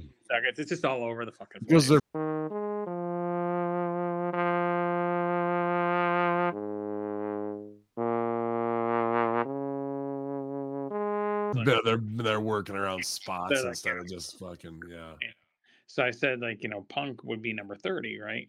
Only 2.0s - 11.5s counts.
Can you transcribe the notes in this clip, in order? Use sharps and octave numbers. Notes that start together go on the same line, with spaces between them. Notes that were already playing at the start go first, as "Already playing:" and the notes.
D#3
G#3
F3
F3
G#2
A#2
C#3
G#3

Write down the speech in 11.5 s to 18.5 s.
Like- they're they're working around spots like, instead of just fucking yeah. So I said like you know Punk would be number thirty, right?